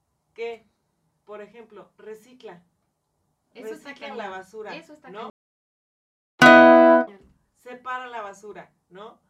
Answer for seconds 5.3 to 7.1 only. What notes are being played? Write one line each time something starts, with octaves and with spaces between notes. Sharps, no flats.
B3 E4 D#5